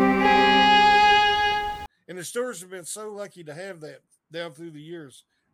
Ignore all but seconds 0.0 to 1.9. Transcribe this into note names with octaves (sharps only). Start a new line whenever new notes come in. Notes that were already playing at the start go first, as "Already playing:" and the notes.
Already playing: G3 C4 G4
G#4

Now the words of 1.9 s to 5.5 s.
And the Steelers have been so lucky to have that down through the years,